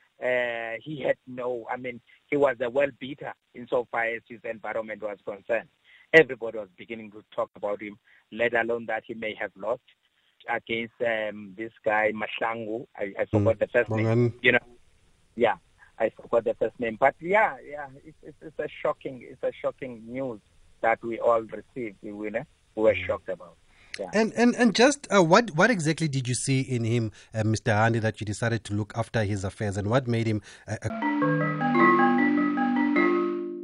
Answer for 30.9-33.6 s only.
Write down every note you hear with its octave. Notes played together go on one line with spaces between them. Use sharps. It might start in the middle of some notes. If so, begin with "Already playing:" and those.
Already playing: A3
D4
D#3
G3
B3
F4
G3 E4
B3
D4
G3
B3
D4
G3 F4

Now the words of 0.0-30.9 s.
uh, he had no. I mean, he was a well beater insofar as his environment was concerned. Everybody was beginning to talk about him, let alone that he may have lost against um, this guy Mahlangu. I, I forgot mm. the first name. You know, yeah, I forgot the first name. But yeah, yeah, it's, it's, it's a shocking, it's a shocking news that we all received. We were, we were shocked about. Yeah. And and and just uh, what what exactly did you see in him, uh, Mr. Handi, that you decided to look after his affairs, and what made him a, a